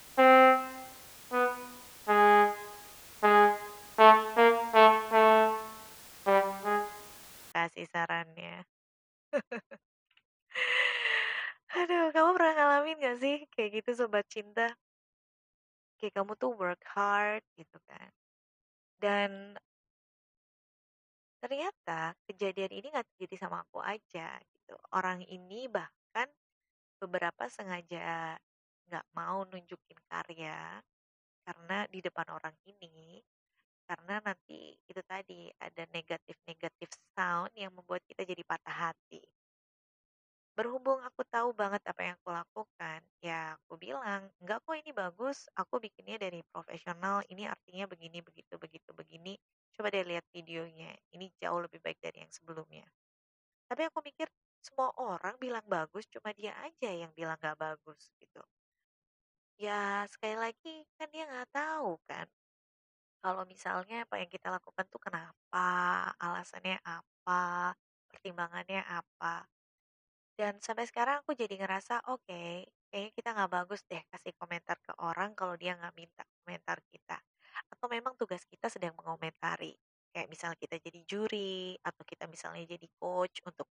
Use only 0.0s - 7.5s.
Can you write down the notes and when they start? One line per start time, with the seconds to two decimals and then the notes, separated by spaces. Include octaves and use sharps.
0.18 C4
1.33 B3
2.09 G#3
3.23 G#3
3.99 A3
4.37 A#3
4.75 A3
5.12 A3
6.27 G3
6.65 G#3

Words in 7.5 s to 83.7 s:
kasih sarannya. Aduh, kamu pernah ngalamin gak sih kayak gitu sobat cinta? Kayak kamu tuh work hard gitu kan. Dan ternyata kejadian ini gak terjadi sama aku aja gitu. Orang ini bahkan beberapa sengaja nggak mau nunjukin karya karena di depan orang ini karena nanti itu tadi ada negatif-negatif sound yang membuat kita jadi patah hati. Berhubung aku tahu banget apa yang aku lakukan, ya aku bilang, enggak kok ini bagus, aku bikinnya dari profesional, ini artinya begini, begitu, begitu, begini. Coba deh lihat videonya, ini jauh lebih baik dari yang sebelumnya. Tapi aku mikir, semua orang bilang bagus, cuma dia aja yang bilang gak bagus gitu. Ya sekali lagi kan dia nggak tahu kan kalau misalnya apa yang kita lakukan tuh kenapa, alasannya apa, pertimbangannya apa. Dan sampai sekarang aku jadi ngerasa oke, kayaknya kita nggak bagus deh kasih komentar ke orang kalau dia nggak minta komentar kita. Atau memang tugas kita sedang mengomentari. Kayak misalnya kita jadi juri, atau kita misalnya jadi coach untuk